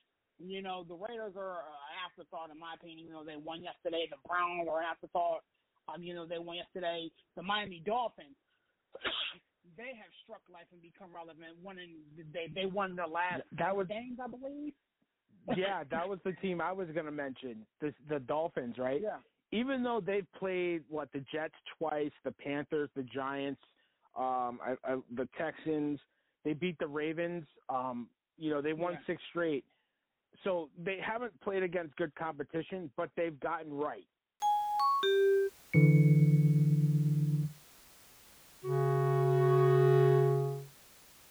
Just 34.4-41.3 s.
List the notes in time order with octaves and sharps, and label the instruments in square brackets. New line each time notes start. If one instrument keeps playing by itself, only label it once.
[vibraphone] G#5
C#6
G4
[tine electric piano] D3 E3 C#7
[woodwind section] C#3 F#4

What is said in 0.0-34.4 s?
you know the Raiders are an afterthought in my opinion. Even though they won yesterday, the Browns are an afterthought. Um, you know they won yesterday. The Miami Dolphins, they have struck life and become relevant. Winning, they they won the last That was games, I believe. yeah, that was the team I was going to mention. The the Dolphins, right? Yeah. Even though they've played what the Jets twice, the Panthers, the Giants, um, I, I, the Texans, they beat the Ravens. Um, you know, they won Yeah. six straight. So they haven't played against good competition, but they've gotten right.